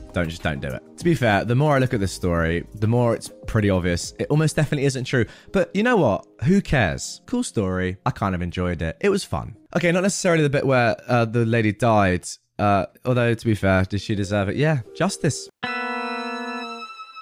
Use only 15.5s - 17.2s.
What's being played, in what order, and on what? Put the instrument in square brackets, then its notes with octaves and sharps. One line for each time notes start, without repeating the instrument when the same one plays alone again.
[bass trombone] A#3 [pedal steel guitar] B3 B4 [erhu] E6